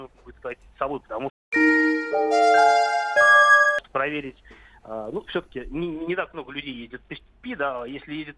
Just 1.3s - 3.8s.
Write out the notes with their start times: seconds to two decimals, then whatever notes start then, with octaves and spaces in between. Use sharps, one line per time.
1.53 D#4 A#4 A#6 D7
2.12 A4 D5 G5
2.31 F5
2.54 G#5 F6 G6
3.16 D5 D6 G#6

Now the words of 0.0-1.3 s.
нужно будет с собой, потому